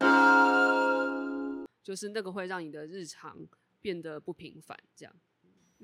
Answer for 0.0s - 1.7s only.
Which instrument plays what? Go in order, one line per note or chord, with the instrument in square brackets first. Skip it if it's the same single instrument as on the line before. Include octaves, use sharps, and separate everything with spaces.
[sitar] G#2 [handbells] C#4 F4 G#4 [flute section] F6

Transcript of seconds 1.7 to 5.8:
就是那个会让你的日常变得不平凡，这样。